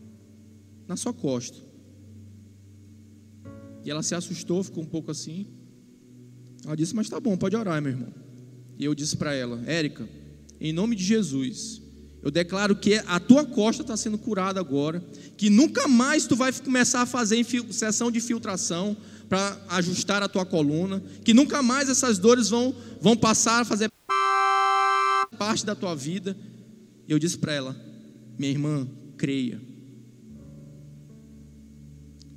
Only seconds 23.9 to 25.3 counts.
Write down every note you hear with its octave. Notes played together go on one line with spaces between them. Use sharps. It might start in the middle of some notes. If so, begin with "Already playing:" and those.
G4 G5 C6 E6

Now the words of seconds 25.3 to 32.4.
parte da tua vida. Eu disse para ela, minha irmã, creia.